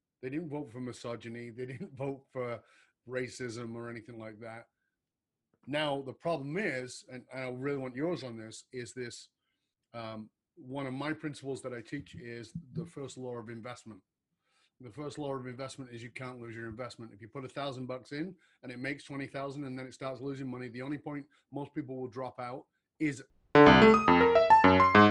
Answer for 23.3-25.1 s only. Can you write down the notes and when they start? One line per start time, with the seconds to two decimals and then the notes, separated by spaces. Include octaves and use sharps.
23.55 D3
23.66 C2
23.82 A3
23.94 D#6
24.08 F2
24.21 A#4
24.35 E5
24.50 A5
24.64 F#2
24.80 C6
24.95 G#2